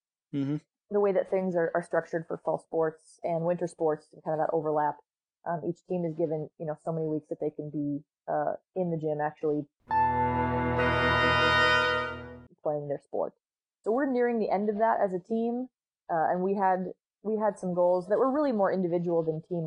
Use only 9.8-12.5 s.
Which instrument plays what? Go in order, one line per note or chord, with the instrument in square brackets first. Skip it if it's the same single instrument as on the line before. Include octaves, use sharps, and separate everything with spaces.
[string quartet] E2 B2 E3 [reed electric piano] A5
[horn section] A#4 B4 D#5